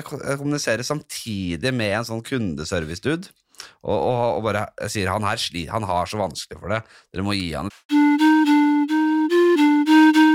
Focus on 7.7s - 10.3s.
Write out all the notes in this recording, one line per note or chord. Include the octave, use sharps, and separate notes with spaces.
D4
D#4
D4
D#4
F4
D4
D#4
D#4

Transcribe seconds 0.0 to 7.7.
jeg, kommuniserer samtidig med en sånn kundeservice-dude. Og, og, og bare jeg sier han her han har så vanskelig for det, dere må gi han